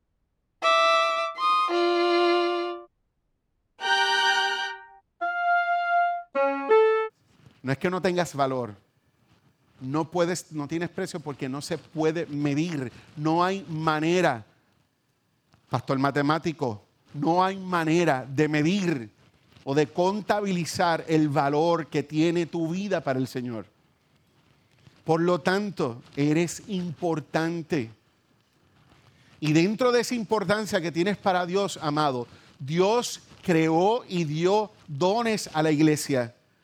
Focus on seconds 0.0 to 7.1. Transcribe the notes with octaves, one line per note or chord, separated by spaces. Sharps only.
E5 D6
C6 D#6
F4 D5
G4 G5 A#5 F#6 G6
F5
C#4
A4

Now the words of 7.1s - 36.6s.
No es que no tengas valor. No puedes, no tienes precio porque no se puede medir. No hay manera, pastor matemático, no hay manera de medir o de contabilizar el valor que tiene tu vida para el Señor. Por lo tanto, eres importante. Y dentro de esa importancia que tienes para Dios, amado, Dios creó y dio dones a la iglesia.